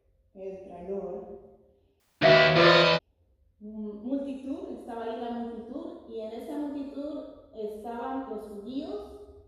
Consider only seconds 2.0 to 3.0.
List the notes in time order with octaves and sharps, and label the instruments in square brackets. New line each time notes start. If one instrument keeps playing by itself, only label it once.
[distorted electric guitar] D#2 [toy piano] D4 E5 F5 [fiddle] F#4 B4
[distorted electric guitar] E2 [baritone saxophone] F3 [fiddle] B4 D#5